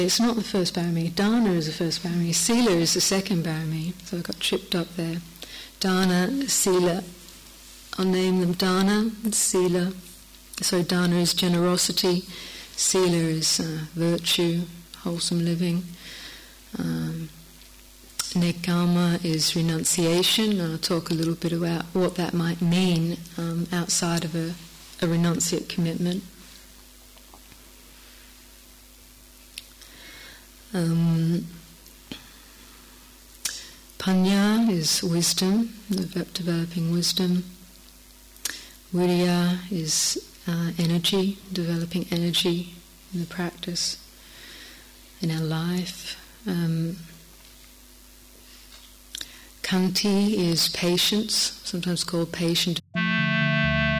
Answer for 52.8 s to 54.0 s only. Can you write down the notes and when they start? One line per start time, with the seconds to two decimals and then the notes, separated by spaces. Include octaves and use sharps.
52.95 F3 A3
53.18 D3
53.41 D3
53.64 D2